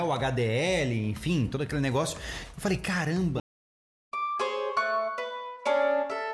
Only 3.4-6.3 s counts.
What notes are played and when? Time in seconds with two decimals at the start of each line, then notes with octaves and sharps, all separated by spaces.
4.13 D6
4.39 G#4 C5 C#5
4.77 A3 C#6 F#6
5.18 B4
5.66 C#4 D4 G#4
6.10 A4 E5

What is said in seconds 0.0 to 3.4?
O HDL, enfim, todo aquele negócio. Eu falei, caramba.